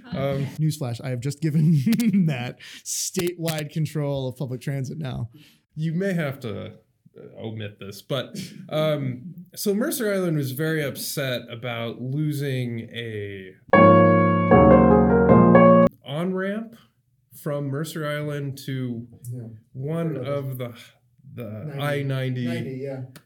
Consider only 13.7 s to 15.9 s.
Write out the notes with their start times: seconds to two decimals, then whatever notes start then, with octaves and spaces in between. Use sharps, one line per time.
13.73 G#2 F3 A#3 C#5
14.51 D#2 C#3 F#3 A#3 C#5
14.71 C5
14.90 G#4
15.10 A#4
15.29 A#2 F3 G#3 C5
15.55 C#5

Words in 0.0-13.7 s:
Um, Newsflash, I have just given that statewide control of public transit now. you may have to omit this, but um, so Mercer Island was very upset about losing a